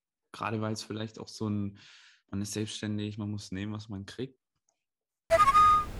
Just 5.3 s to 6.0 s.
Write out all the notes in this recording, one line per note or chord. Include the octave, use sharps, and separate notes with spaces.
E5
D#6
C#6
D#6